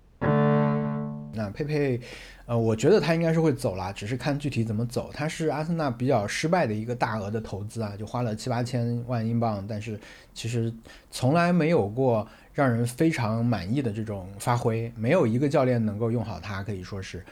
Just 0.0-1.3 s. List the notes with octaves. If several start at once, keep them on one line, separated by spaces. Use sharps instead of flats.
D3 A3